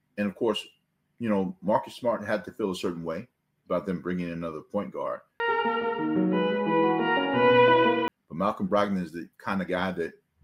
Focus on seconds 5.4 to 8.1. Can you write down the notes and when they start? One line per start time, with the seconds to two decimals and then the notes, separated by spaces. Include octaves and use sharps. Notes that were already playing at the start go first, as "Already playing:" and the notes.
Already playing: A#4
5.48 G#4
5.64 A#3
5.81 A#3
5.98 D#3
6.15 F#3
6.32 G#3 B4
6.50 G#3
6.66 E3 B4
6.83 F#4
6.99 A#3 A#4
7.17 C#4
7.33 B2 B4
7.50 B2
7.67 E4
7.85 A#3